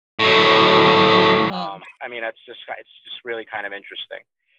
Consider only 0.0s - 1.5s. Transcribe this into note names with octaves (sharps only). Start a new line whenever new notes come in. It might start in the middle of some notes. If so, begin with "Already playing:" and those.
A2 F#3